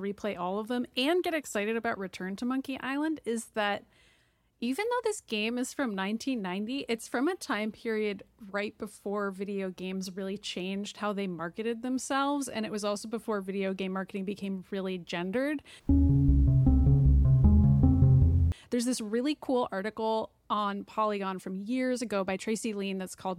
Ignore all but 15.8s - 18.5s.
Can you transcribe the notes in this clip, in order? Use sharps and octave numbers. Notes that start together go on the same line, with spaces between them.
D#2 C#4
C#3
C2
C3
C#2 C4
C#3
C2
C3
D#2 G#3
C#3
E2 C4
C3
E2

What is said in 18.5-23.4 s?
There's this really cool article on Polygon from years ago by Tracy Lien that's called